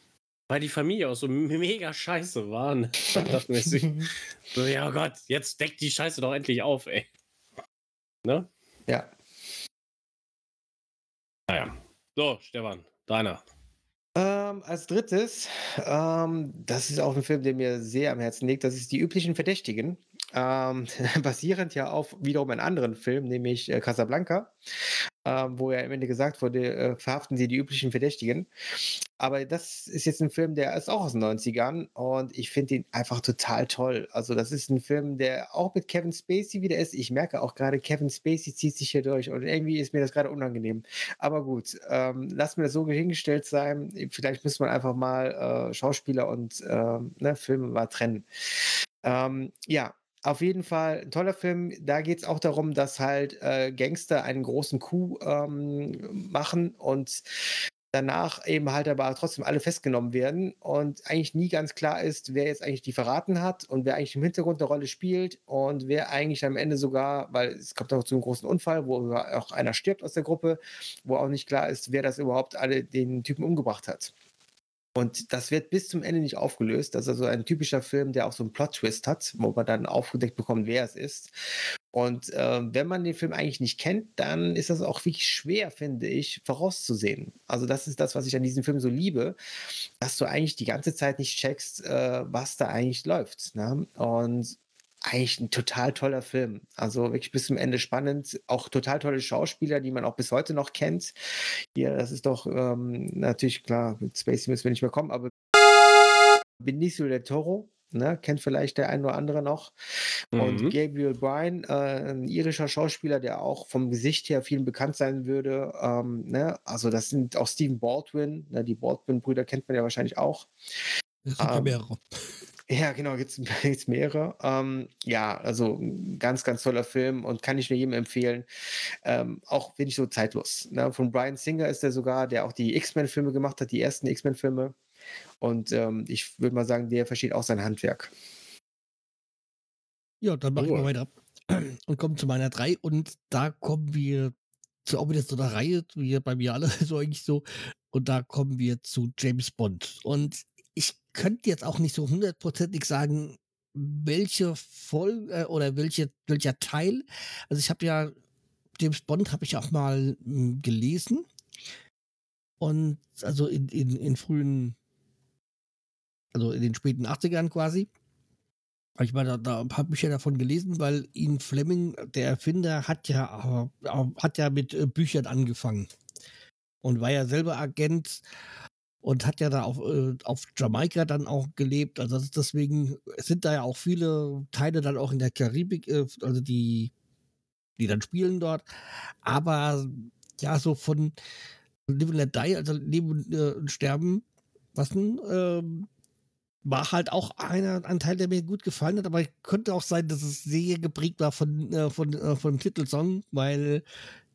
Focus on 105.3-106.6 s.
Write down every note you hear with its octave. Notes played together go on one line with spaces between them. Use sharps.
G#4 F5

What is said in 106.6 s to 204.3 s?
Benicio del Toro, ne, kennt vielleicht der ein oder andere noch. Mhm. Und Gabriel Bryan, äh, ein irischer Schauspieler, der auch vom Gesicht her vielen bekannt sein würde. Ähm, ne? Also das sind auch Stephen Baldwin, ne? die Baldwin-Brüder kennt man ja wahrscheinlich auch. Ähm, mehrere. Ja, genau, gibt es mehrere. Ähm, ja, also ganz, ganz toller Film und kann ich nur jedem empfehlen. Ähm, auch finde ich so zeitlos. Ne? Von Brian Singer ist er sogar, der auch die X-Men-Filme gemacht hat, die ersten X-Men-Filme. Und ähm, ich würde mal sagen, der versteht auch sein Handwerk. Ja, dann mache oh. ich mal weiter und kommen zu meiner drei und da kommen wir zu auch wieder so einer Reihe, wie bei mir alle so eigentlich so. Und da kommen wir zu James Bond. Und könnte jetzt auch nicht so hundertprozentig sagen, welche Folge äh, oder welche, welcher Teil. Also ich habe ja James Bond habe ich auch mal mh, hm, gelesen. Und also in, in, in frühen, also in den späten 80ern quasi. Ich meine, da, da habe ich ja davon gelesen, weil ihn Fleming, der Erfinder, hat ja, äh, hat ja mit äh, Büchern angefangen. Und war ja selber Agent und hat ja da auf, äh, auf Jamaika dann auch gelebt. Also deswegen sind da ja auch viele Teile dann auch in der Karibik, äh, also die, die dann spielen dort. Aber ja, so von Live and Let Die, also Leben äh, und Sterben, was denn, äh, war halt auch einer, ein Teil, der mir gut gefallen hat, aber könnte auch sein, dass es sehr geprägt war von, äh, von, äh, von dem Titelsong, weil